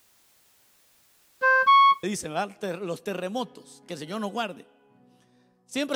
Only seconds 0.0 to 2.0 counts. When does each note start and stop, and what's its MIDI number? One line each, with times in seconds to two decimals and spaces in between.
1.42 1.62 72
1.67 1.91 85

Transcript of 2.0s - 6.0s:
dicen, los terremotos, que el Señor nos guarde. Siempre